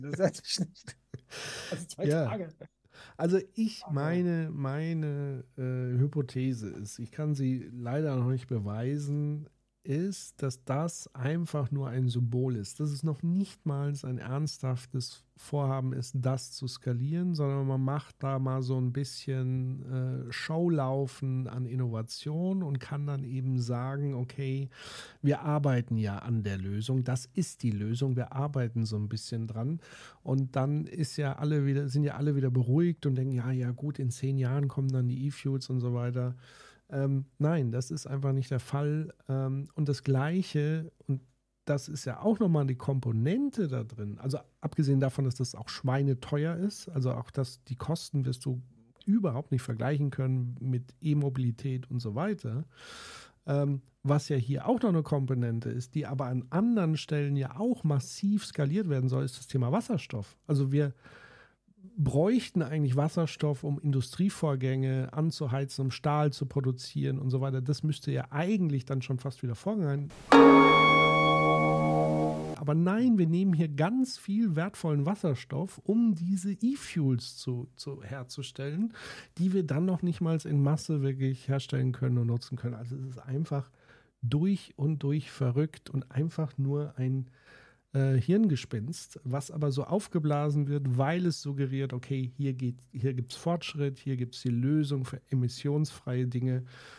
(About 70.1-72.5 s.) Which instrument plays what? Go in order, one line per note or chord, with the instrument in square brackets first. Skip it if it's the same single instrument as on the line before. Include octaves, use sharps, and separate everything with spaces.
[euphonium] D#2 [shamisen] C#4 G#4 A#4 [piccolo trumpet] C#6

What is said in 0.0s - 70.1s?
Das ist nicht. Also zwei ja. Tage. Also ich meine, meine äh, Hypothese ist, ich kann sie leider noch nicht beweisen, ist, dass das einfach nur ein Symbol ist. Dass es noch nicht mal ein ernsthaftes Vorhaben ist, das zu skalieren, sondern man macht da mal so ein bisschen äh, Showlaufen an Innovation und kann dann eben sagen, okay, wir arbeiten ja an der Lösung, das ist die Lösung, wir arbeiten so ein bisschen dran und dann ist ja alle wieder, sind ja alle wieder beruhigt und denken, ja, ja gut, in zehn Jahren kommen dann die E-Fuels und so weiter. Ähm, nein, das ist einfach nicht der Fall. Ähm, und das Gleiche, und das ist ja auch nochmal die Komponente da drin. Also abgesehen davon, dass das auch schweineteuer ist, also auch dass die Kosten wirst du überhaupt nicht vergleichen können mit E-Mobilität und so weiter. Ähm, was ja hier auch noch eine Komponente ist, die aber an anderen Stellen ja auch massiv skaliert werden soll, ist das Thema Wasserstoff. Also wir, bräuchten eigentlich Wasserstoff, um Industrievorgänge anzuheizen, um Stahl zu produzieren und so weiter. Das müsste ja eigentlich dann schon fast wieder vorgegangen.